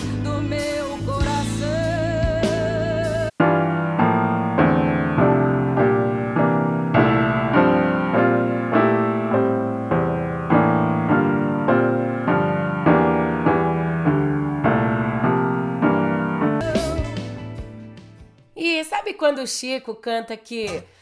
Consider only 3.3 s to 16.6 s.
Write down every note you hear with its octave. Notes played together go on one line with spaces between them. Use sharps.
G2 E3 G3 D4 F4
A2 F3 A#3
E2 D3 A3 C4
C2 C3 F3 A3 D4
A#2 G3 D4 G4
C3 E3 A#3 D4
C2 A#2 A3 E4
G2 F3 C4
A#2 G3 C4 F4
A#2 A3 E4 G4
A2 G3 C4
E2 C3 G3 C4
A2 E3 A#3 D4
G2 D3 G3 A#3 F4
A#2 G3 C4 F4
G2 D3 F3
E2 E3 A#3 D4 G4
E2 E3 G3
D2 D3 G3
C2 A#2 A3
C3 F3 A#3
G2 E3 A#3
D3 A3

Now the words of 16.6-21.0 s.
E sabe quando o Chico canta que